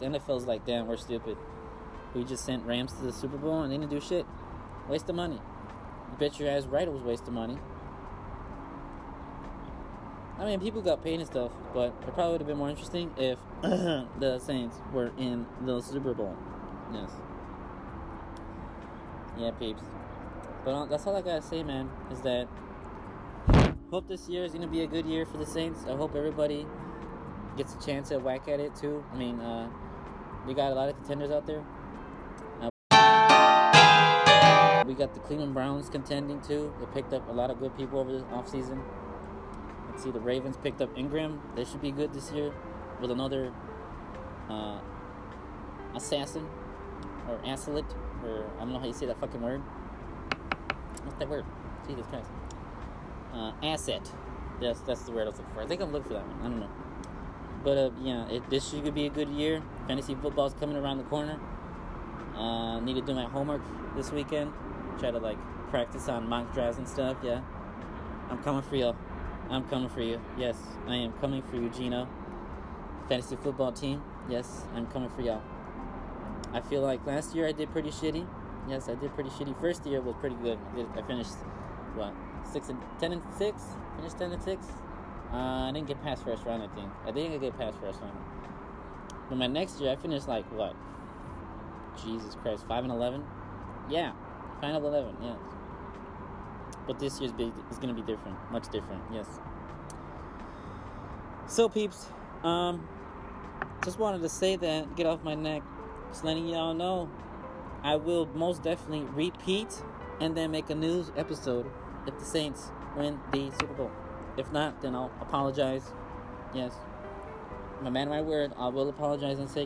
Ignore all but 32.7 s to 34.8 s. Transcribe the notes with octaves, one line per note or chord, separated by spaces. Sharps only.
A3 A4 G5
F4 G4 D#5
G#4 B4 C5 E5 F5 G5
G#4 D5 D#5
E3 G4